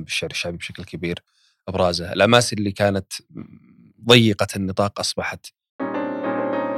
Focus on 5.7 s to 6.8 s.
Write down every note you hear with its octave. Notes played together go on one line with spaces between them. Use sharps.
A#2 G3 C#4 D#4
C4 D4
A#2 G3 C#4 D#4
C4 D4
C#4 D#4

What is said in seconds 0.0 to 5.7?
بالشعر الشعبي بشكل كبير ابرازه، الاماكن اللي كانت ضيقة النطاق أصبحت